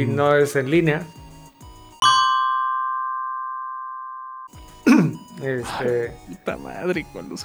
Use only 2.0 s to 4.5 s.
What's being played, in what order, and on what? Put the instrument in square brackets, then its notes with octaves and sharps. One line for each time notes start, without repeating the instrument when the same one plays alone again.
[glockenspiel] C6 D6 G6